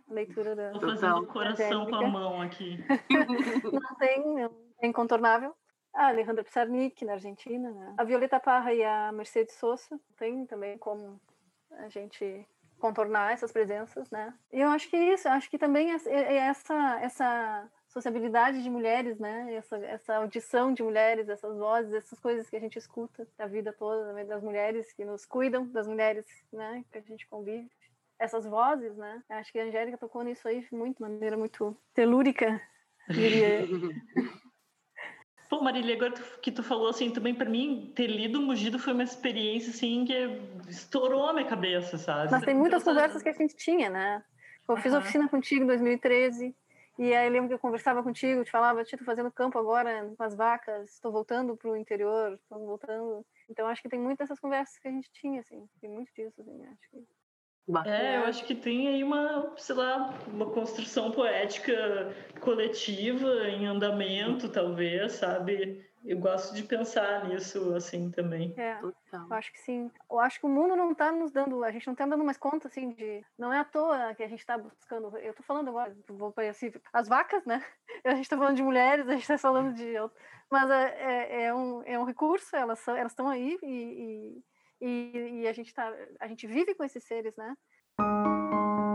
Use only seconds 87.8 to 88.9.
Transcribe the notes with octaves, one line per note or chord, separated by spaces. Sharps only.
G#3 D#6
D#4 C#6
G#3 C6
G#3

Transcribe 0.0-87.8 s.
A leitura da. Tô fazendo coração com a mão aqui. não tem, é incontornável. A Alejandra Pizarnik, na Argentina, né? A Violeta Parra e a Mercedes Sosa tem também como a gente contornar essas presenças, né? E eu acho que isso, acho que também é, é essa essa sociabilidade de mulheres, né? Essa, essa audição de mulheres, essas vozes, essas coisas que a gente escuta da vida toda, das mulheres que nos cuidam, das mulheres, né? Que a gente convive. Essas vozes, né? Acho que a Angélica tocou nisso aí muito, de maneira muito telúrica, diria. Pô, Marília, agora que tu falou assim, também para mim ter lido Mugido foi uma experiência assim que estourou a minha cabeça, sabe? Mas tem muitas conversas que a gente tinha, né? Eu fiz oficina contigo em 2013 e aí eu lembro que eu conversava contigo, te falava, Tito, fazendo campo agora com as vacas, estou voltando para o interior, estou voltando. Então acho que tem muitas dessas conversas que a gente tinha, assim, tem muito disso, assim, acho que é, eu acho que tem aí uma, sei lá, uma construção poética coletiva em andamento, talvez, sabe? Eu gosto de pensar nisso assim também. É, eu acho que sim. Eu acho que o mundo não está nos dando, a gente não está dando mais conta assim de, não é à toa que a gente está buscando. Eu estou falando agora, vou assim, as vacas, né? A gente está falando de mulheres, a gente está falando de, mas é, é, é, um é um recurso, elas são, elas estão aí e, e e, e, a gente tá, a gente vive com esses seres, né?